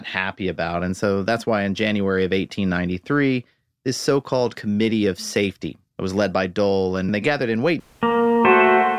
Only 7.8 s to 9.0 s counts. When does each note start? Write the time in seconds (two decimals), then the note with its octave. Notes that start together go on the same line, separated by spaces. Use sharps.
8.03 A#3
8.45 A3 F#4 C5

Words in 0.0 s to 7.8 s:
happy about. And so that's why in January of 1893, this so called Committee of Safety was led by Dole, and they gathered in wait